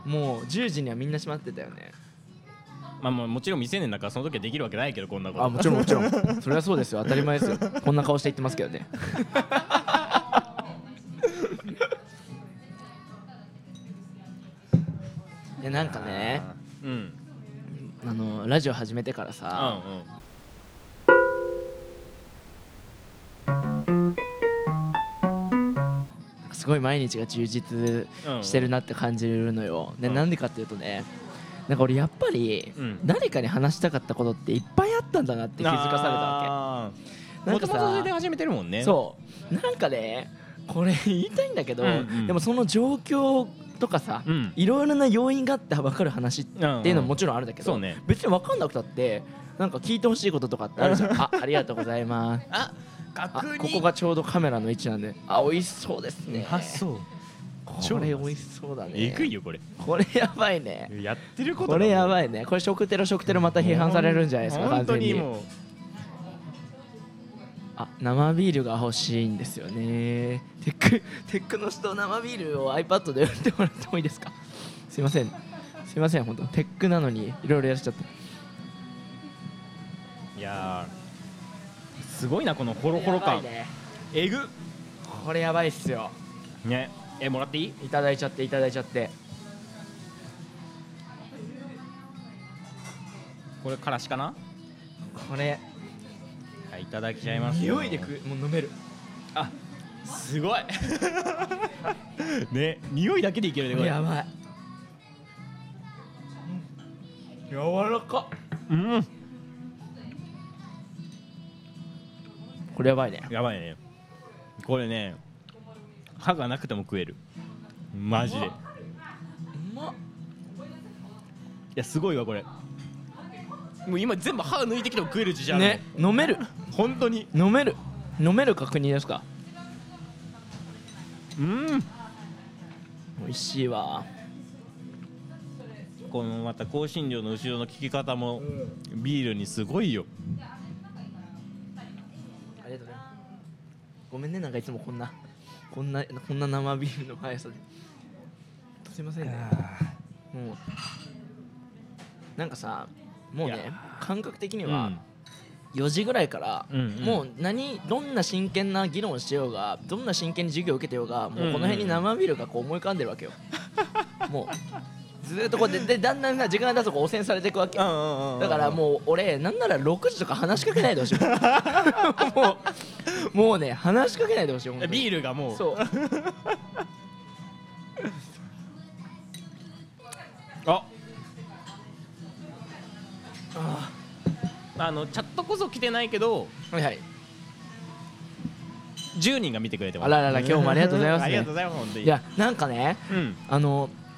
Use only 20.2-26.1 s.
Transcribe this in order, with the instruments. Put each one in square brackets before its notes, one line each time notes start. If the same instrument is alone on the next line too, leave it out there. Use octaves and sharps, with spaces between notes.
[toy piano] F4 G#4 B4 C5
[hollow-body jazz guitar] C#3
D2
F3
B4
A#4
D#3
A5
F#3
B3
C#3